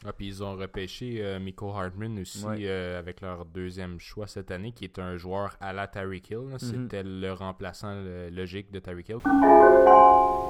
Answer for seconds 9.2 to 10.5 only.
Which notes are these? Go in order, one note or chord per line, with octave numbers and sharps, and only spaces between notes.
C#4 D6
F4 G#4 D#5 E5 G#5 B5
F4 F#4 C5
E5 F#5 G#5 C6
G#5